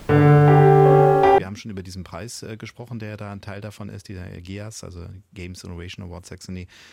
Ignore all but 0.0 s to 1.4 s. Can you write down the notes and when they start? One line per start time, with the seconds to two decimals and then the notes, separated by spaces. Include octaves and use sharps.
0.09 D3
0.48 G4
0.85 C#4
1.23 G4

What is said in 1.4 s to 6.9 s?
Wir haben schon über diesen Preis äh, gesprochen, der da ein Teil davon ist, dieser GIAS, also Games Games Innovation Award Saxony